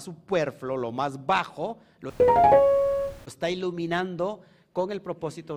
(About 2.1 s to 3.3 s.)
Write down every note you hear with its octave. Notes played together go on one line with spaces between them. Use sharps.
B4
A#5
F5
G#5
C#5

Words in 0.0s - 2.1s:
superfluo, lo más bajo, lo